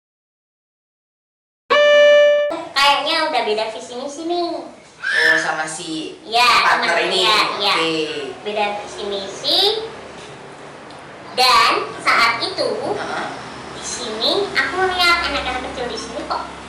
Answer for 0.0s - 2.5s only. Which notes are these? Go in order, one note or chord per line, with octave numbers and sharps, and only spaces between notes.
D5